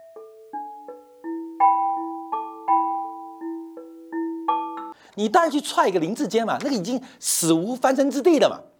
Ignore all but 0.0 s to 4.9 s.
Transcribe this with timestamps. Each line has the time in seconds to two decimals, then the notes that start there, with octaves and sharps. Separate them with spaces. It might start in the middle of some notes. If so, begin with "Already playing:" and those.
Already playing: E5
0.16 A4
0.53 D4
0.88 B4
1.24 E4
1.60 B4 G5 B5
1.97 E4
2.32 A4 A5 D6
2.68 E4 G5 B5
3.04 A4
3.41 E4
3.77 B4
4.12 E4
4.48 B4 A5 D6
4.77 E6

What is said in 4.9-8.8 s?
你当然去踹一个林志坚嘛，那个已经死无翻身之地了嘛。